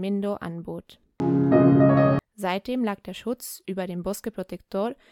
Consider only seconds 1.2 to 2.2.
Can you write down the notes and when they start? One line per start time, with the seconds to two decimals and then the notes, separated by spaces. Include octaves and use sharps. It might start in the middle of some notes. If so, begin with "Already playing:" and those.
Already playing: C#3 F3 G#3
1.51 C#3 F3 G#3 D#5
1.80 D#5
1.89 C#5
1.97 D#5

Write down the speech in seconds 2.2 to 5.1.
Seitdem lag der Schutz über den Bosque Protector